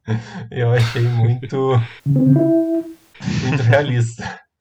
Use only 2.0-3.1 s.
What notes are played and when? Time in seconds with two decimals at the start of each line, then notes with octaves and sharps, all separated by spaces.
2.06 C#3
2.16 C4
2.26 C#3
2.36 E4